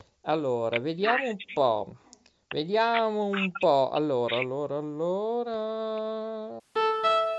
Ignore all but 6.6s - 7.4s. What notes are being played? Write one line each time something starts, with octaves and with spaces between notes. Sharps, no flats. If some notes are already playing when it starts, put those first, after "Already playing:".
A4
E5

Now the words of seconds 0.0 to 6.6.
Allora, vediamo un po'. Vediamo un po'. Allora, allora, allora.